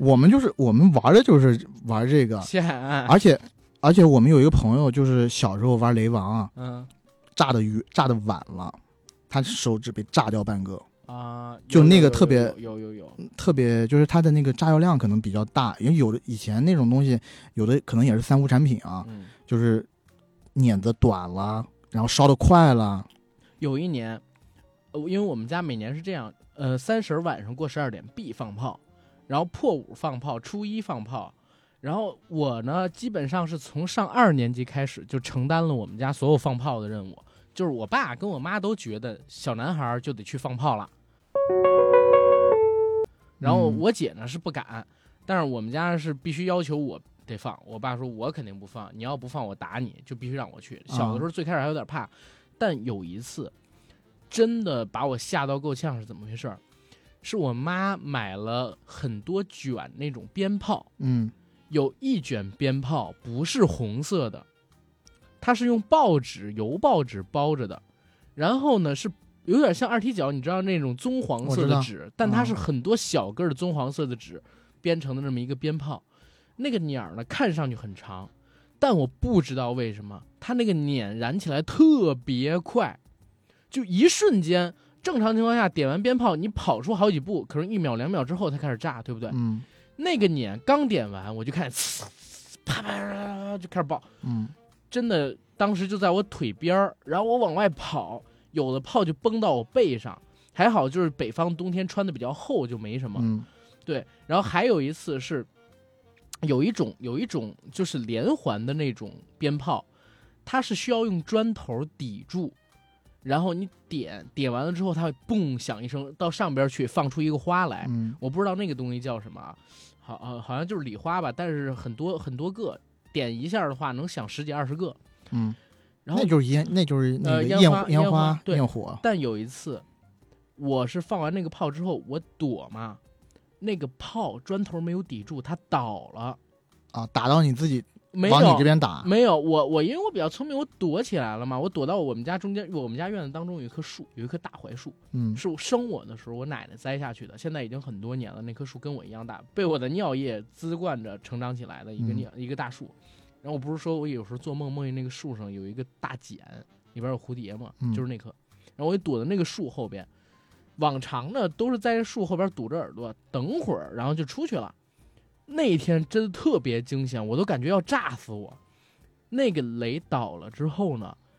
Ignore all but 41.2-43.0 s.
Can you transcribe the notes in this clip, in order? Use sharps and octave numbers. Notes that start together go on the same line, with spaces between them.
C#5
F#4
C#5
B4
B4
C#5
C#5
A4